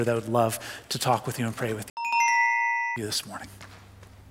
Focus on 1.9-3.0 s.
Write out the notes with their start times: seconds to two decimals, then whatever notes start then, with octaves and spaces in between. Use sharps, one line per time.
1.97 A#5
2.05 D#7
2.13 A#5
2.20 C7
2.28 B6